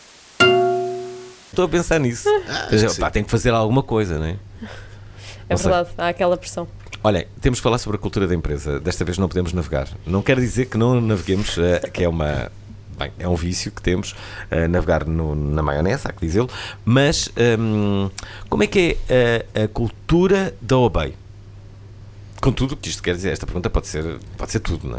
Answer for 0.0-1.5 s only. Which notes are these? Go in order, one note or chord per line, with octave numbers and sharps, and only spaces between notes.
B2 F5